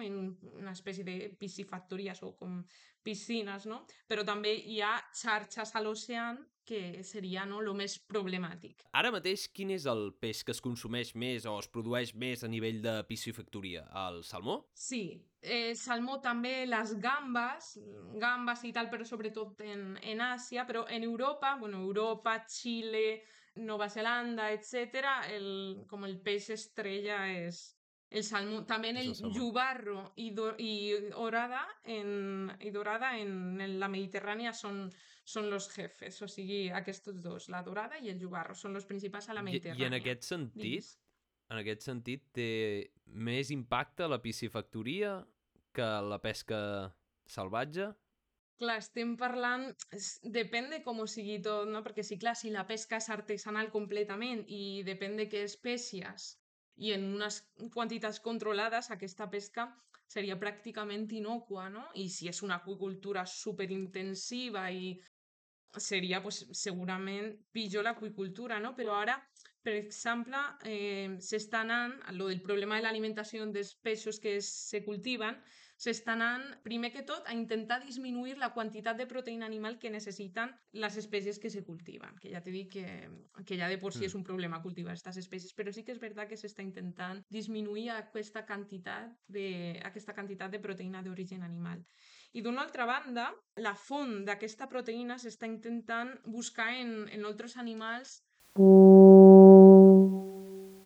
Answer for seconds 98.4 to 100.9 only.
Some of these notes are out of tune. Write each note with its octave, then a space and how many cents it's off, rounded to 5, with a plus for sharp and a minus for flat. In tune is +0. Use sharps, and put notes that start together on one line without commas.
G3 -35